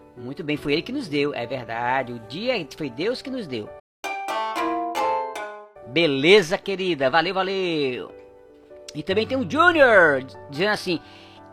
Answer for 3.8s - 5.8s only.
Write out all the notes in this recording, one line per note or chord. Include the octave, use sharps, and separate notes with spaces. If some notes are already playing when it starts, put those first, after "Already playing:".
G4 G5
A3 G4
A#3 E4 F4
C3 G#4 A4 C5
G#3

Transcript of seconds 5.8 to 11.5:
Beleza, querida. Valeu, valeu. E também tem o Junior dizendo assim: